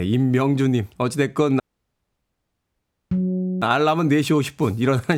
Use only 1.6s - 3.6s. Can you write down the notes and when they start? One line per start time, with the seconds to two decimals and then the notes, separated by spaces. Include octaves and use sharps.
3.11 F#3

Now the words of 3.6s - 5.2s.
알람은 4시 50분, 일어나는